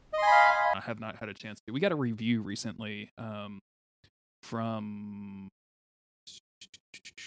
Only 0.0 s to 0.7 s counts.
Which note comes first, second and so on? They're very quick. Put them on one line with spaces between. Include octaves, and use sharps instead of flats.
D#5 C6 G#5 B5 F5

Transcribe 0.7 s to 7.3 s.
I have not had a chance to. We got a review recently um, from